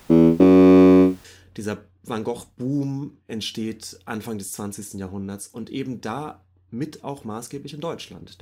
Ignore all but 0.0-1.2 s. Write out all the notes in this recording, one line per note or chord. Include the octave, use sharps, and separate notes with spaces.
E2
F#2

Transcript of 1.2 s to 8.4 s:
dieser Van Gogh-Boom entsteht Anfang des 20. Jahrhunderts und eben da mit auch maßgeblich in Deutschland.